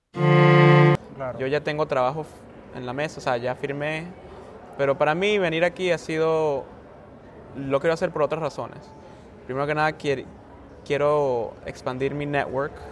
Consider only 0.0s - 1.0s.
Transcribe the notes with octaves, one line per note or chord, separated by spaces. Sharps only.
D3 F3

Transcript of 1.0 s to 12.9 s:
Claro. Yo ya tengo trabajo en la mesa, o sea, ya firmé. Pero para mí venir aquí ha sido, lo quiero hacer por otras razones. Primero que nada, quiero, quiero expandir mi network